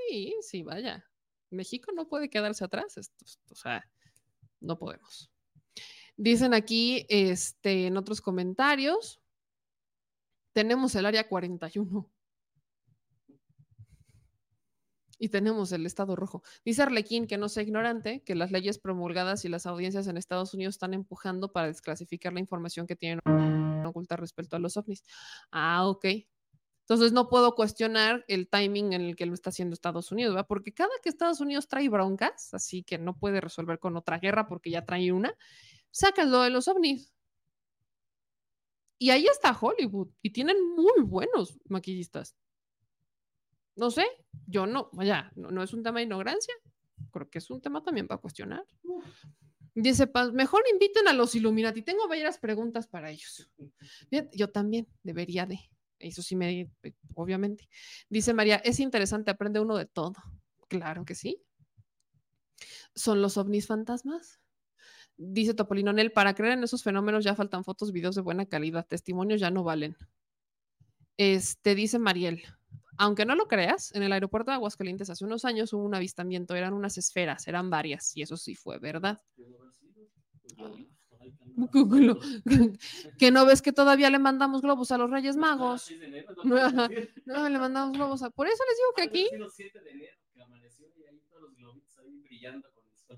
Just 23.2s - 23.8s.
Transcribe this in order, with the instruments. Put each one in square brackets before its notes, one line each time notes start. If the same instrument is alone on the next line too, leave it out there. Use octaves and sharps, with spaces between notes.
[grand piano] D#3 D#4